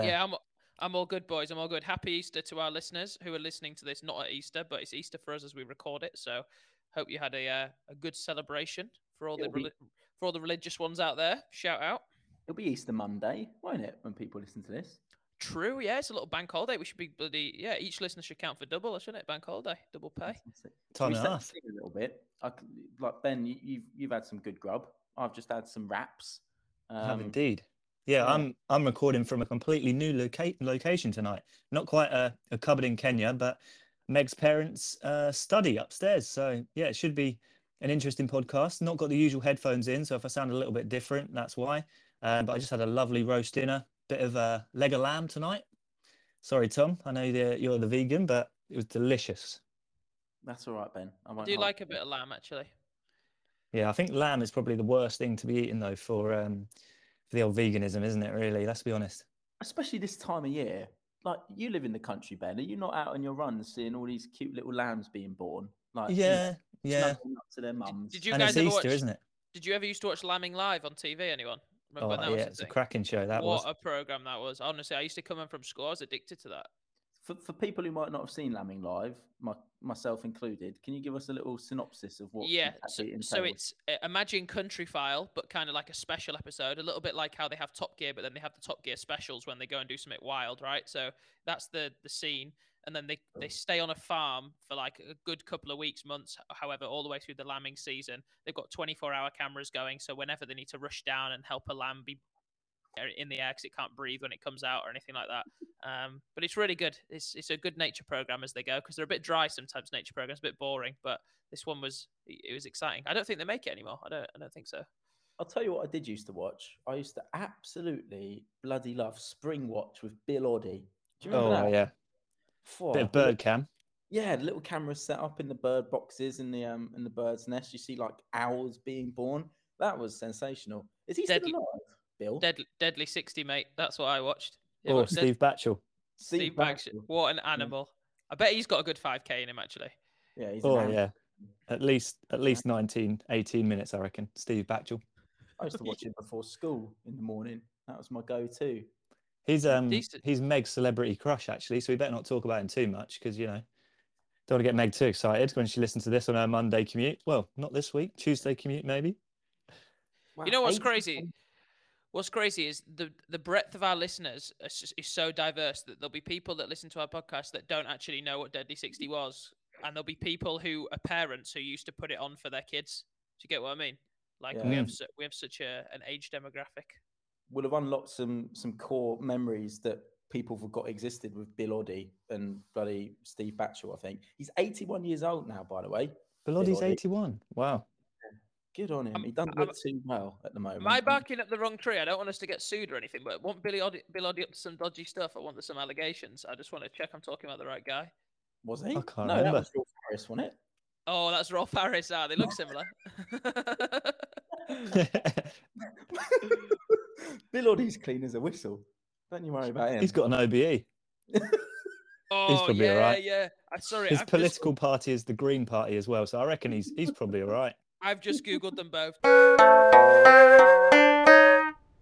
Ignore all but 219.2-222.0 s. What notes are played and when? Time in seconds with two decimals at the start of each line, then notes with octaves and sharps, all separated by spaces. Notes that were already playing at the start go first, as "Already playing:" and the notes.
219.24 C#4 B4
219.59 A3 C5
219.93 B2
220.25 C4
220.59 F#3
220.92 D4
221.25 D#4 C#5